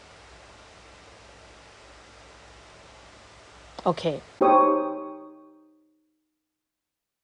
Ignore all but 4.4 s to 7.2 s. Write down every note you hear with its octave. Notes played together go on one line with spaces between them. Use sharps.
D#4 G4 C5 C#5 D#6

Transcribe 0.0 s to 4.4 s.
，OK。